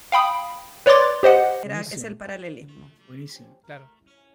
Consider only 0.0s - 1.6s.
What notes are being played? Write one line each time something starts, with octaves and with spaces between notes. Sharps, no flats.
F5 G5 B5 D#6
B4 C#5 D5 C6 D6 A6
G4 C5 D#5 F#5